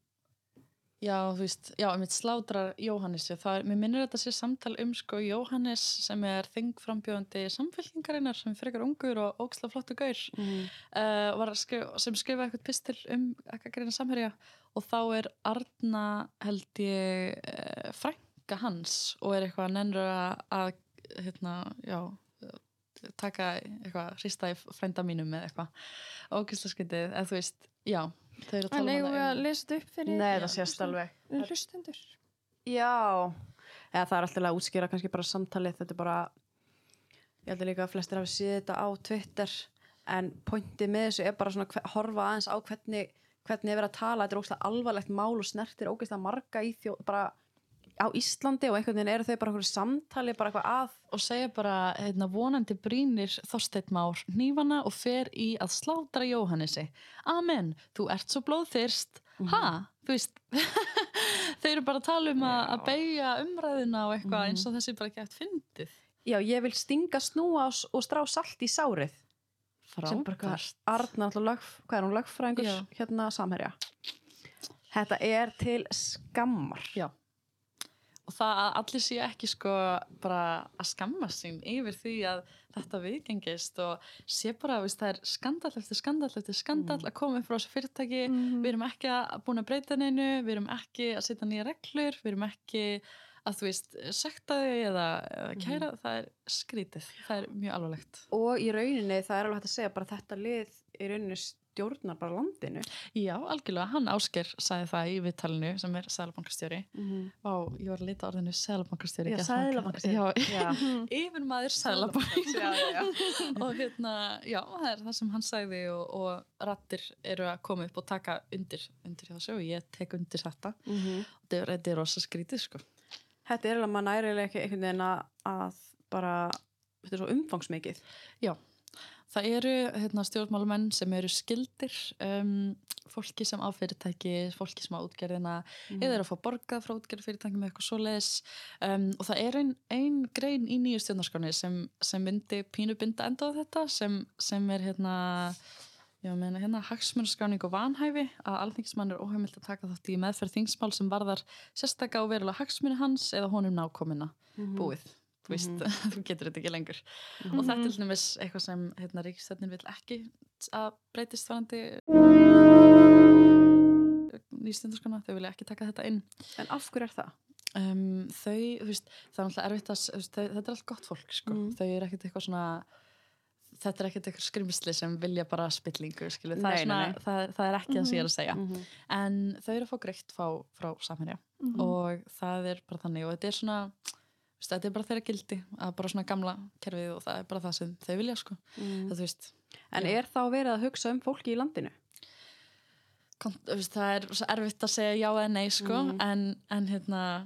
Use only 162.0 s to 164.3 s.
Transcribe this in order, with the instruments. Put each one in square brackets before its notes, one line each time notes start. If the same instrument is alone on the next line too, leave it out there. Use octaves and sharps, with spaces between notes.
[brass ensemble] F#1 D#4 [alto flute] E4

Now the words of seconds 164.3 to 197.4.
nýstjöndarskona, þau vilja ekki taka þetta inn. en af hverju er það? Um, þau, þú veist, það er alltaf erfitt að, veist, þau, þetta er allt gott fólk, sko. Þau eru ekkert eitthvað svona, þetta er ekkert eitthvað skrimsli sem vilja bara spillingu, skilu. Það, Nei, er, svona, það, er, það er ekki það sem ég er að segja. En þau eru að fá greitt frá, frá samherja og það er bara þannig og þetta er svona, þetta er bara þeirra gildi að bara svona gamla kerfið og það er bara það sem þau vilja, sko. Það, þú veist, en er þá verið að hugsa um fólki í landinu? það er erfitt að segja já eða nei sko, en, en hérna